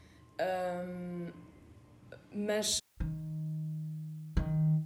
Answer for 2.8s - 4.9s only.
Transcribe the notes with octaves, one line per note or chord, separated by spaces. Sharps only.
D#3
D#3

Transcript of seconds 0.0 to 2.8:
Um, mas,